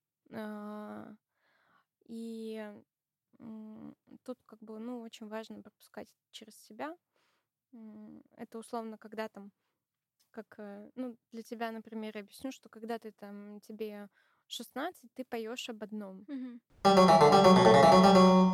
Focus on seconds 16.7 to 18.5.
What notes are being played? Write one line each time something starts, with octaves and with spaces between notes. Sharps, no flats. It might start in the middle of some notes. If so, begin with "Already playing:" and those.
G3
F#3
E3
D3
G3
F#3
B2
A2
C#3
E3
F#3
G3
F#3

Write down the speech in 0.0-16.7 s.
Э, и тут как бы, ну, очень важно пропускать через себя. Это условно, когда там как, э, ну, для тебя, например, я объясню, что когда ты там, тебе 16, ты поешь об одном, Мгм.